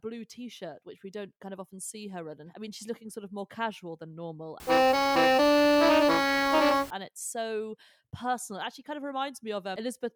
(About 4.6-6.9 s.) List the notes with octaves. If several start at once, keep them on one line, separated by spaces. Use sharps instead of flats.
E3 C4
C#4
E3 C4
D4
E4
D#4
D4
E3 C#4
D#4
D4
C#4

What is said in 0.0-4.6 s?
blue t shirt, which we don't kind of often see her in. I mean, she's looking sort of more casual than normal.